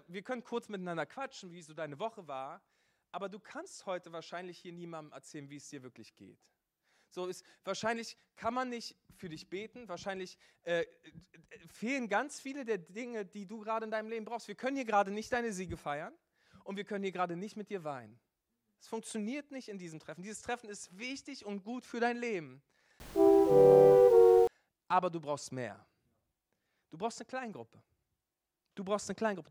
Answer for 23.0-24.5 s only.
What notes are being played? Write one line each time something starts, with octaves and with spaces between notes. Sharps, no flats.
E4 G4
D2 D3 F#3 G4 B4
F#4 A#4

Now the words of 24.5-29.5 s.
aber du brauchst mehr. Du brauchst eine Kleingruppe. Du brauchst eine Kleingruppe.